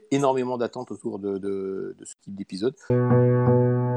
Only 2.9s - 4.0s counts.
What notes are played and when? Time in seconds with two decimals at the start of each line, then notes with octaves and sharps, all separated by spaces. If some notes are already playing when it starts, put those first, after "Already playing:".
Already playing: B2
3.10 B2
3.46 B2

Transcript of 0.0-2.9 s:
énormément d'attentes autour de, ce type d'épisode,